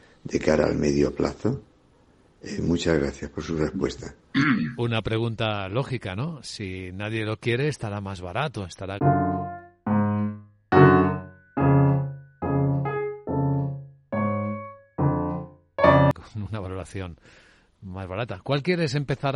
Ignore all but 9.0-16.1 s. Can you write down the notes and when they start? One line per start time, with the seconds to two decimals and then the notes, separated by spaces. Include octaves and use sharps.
9.01 F#2 D3 F4
9.87 G#2
10.72 F#2 D3 F#4
11.57 F2 C#3 G#4
12.42 F2 C#3 G#4
12.85 G#4
13.27 F2 C#3 A4
14.12 G#2 C#5
14.98 F2 D3
15.78 C#5
15.84 F2 C#3 D5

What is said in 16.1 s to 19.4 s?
con una valoración más barata. ¿Cuál quieres empezar